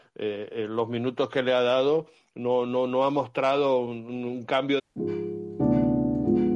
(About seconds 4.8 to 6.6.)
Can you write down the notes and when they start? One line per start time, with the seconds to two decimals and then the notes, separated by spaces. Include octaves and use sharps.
4.96 G#2 F3 G#3
5.59 D2 C3 E3 B3 D4
6.23 G#2 F3 G#3 B3 F4